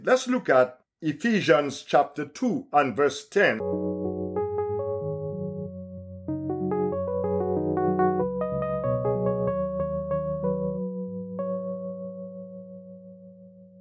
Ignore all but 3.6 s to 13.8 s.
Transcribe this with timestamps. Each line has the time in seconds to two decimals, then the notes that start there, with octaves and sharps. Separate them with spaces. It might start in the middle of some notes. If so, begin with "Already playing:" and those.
Already playing: F#2 F#3 G#4 B4 C#5
3.73 F#3 D#4
4.05 F#2 F#4
4.36 G#2 G#4
4.58 G#4
4.69 G#2
4.79 C#5
5.01 D#3
5.33 F#3
5.65 F#2
5.97 F#2
6.28 C#3 D#4
6.50 F#4
6.61 F#3
6.72 G#4
6.92 F#2 C#5
7.08 B4
7.24 F#2 G#4
7.40 F#4
7.56 D#3 D#4
7.77 F#4
7.88 F#3
7.99 F#4
8.20 C#2 B4
8.41 D#5
8.52 C#2
8.62 D#5
8.84 B2 C#5
9.05 G#4
9.15 F#3
9.26 C#5
9.47 D#2 C#5
9.80 D#2 C#5
10.11 D#3 C#5
10.43 F#3 B4
10.75 F#3
11.07 G#2
11.39 F#3 C#5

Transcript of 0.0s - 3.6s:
Let's look at Ephesians chapter 2 and verse 10.